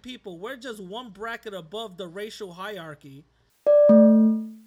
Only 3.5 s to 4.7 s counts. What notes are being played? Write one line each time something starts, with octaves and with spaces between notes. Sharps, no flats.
D5
A3